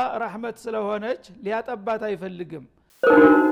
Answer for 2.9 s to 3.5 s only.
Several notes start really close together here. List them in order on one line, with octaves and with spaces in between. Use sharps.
C5 A#4 D#4 D4 F#4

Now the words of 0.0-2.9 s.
ረሕመት ስለሆነች ሊያጠባት አይፈልግም